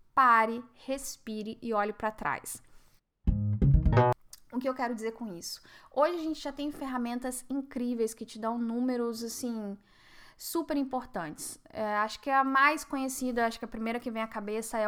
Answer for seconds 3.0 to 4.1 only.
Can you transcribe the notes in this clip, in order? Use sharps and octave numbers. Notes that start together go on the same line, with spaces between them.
G#2
C#3
D#3
D#3
A#2
B2